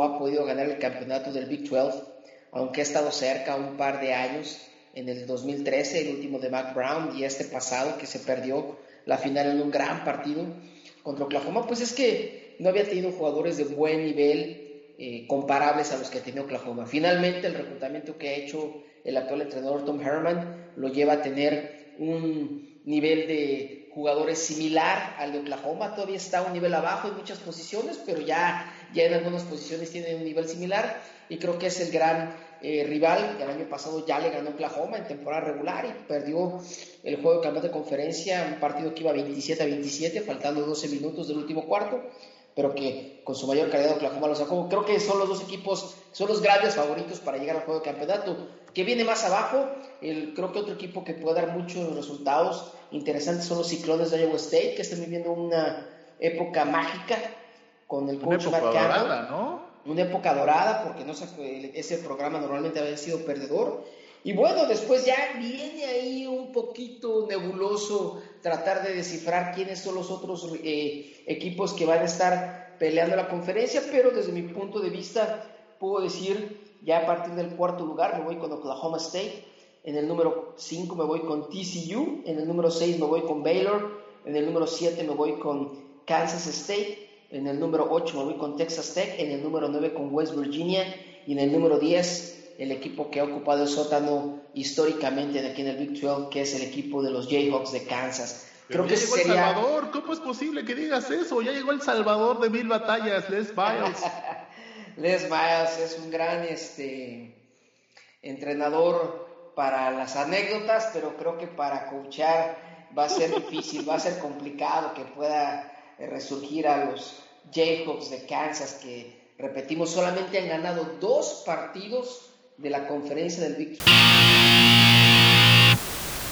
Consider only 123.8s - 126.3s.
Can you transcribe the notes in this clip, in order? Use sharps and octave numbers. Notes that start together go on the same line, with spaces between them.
A#2 F3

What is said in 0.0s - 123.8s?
ha podido ganar el campeonato del Big 12, aunque ha estado cerca un par de años, en el 2013, el último de Mac Brown, y este pasado que se perdió la final en un gran partido contra Oklahoma, pues es que no había tenido jugadores de buen nivel eh, comparables a los que tenía Oklahoma. Finalmente, el reclutamiento que ha hecho el actual entrenador Tom Herman lo lleva a tener un nivel de jugadores similar al de Oklahoma. Todavía está un nivel abajo en muchas posiciones, pero ya, ya en algunas posiciones tiene un nivel similar y creo que es el gran eh, rival que el año pasado ya le ganó Oklahoma en temporada regular y perdió el juego de campeonato de conferencia, un partido que iba 27 a 27, faltando 12 minutos del último cuarto, pero que con su mayor calidad Oklahoma lo sacó. Creo que son los dos equipos, son los grandes favoritos para llegar al juego de campeonato. Que viene más abajo, el, creo que otro equipo que puede dar muchos resultados interesantes son los Ciclones de Iowa State, que están viviendo una época mágica con el coach Una época dorada, ¿no? Una época dorada, porque no ese programa normalmente había sido perdedor. Y bueno, después ya viene ahí un poquito nebuloso tratar de descifrar quiénes son los otros eh, equipos que van a estar peleando la conferencia, pero desde mi punto de vista puedo decir, ya a partir del cuarto lugar me voy con Oklahoma State, en el número 5 me voy con TCU, en el número 6 me voy con Baylor, en el número 7 me voy con Kansas State, en el número 8 me voy con Texas Tech, en el número 9 con West Virginia y en el número 10 el equipo que ha ocupado el sótano históricamente de aquí en el Big 12, que es el equipo de los Jayhawks de Kansas. Creo que llegó sería... El Salvador, ¿cómo es posible que digas eso? Ya llegó el Salvador de mil batallas, Les Biles. Les Biles es un gran este, entrenador para las anécdotas, pero creo que para coachar va a ser difícil, va a ser complicado que pueda resurgir a los Jayhawks de Kansas, que repetimos, solamente han ganado dos partidos de la conferencia del Big